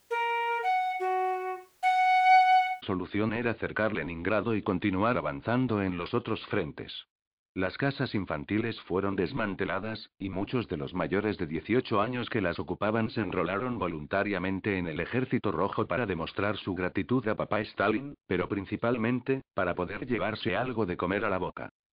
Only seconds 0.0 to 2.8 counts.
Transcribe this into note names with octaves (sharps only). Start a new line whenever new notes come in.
A#4
F#5
F#4
F#5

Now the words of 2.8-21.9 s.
solución era cercar Leningrado y continuar avanzando en los otros frentes. Las casas infantiles fueron desmanteladas, y muchos de los mayores de 18 años que las ocupaban se enrolaron voluntariamente en el ejército rojo para demostrar su gratitud a papá Stalin, pero principalmente, para poder llevarse algo de comer a la boca.